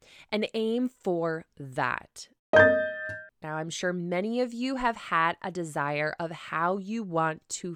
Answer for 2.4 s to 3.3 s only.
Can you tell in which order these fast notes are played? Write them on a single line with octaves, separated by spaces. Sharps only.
D#5 G6 A6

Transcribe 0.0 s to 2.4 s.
and aim for that.